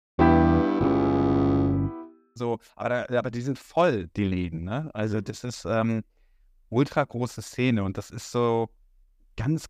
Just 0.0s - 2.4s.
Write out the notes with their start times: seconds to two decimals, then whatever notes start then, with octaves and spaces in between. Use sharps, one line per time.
0.19 E2 G2 B3 E4 G4
0.81 G1 C#2 A#2 C#4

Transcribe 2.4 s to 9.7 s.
so, aber, aber die sind voll, die Läden, ne? Also das ist ähm, ultra große Szene und das ist so ganz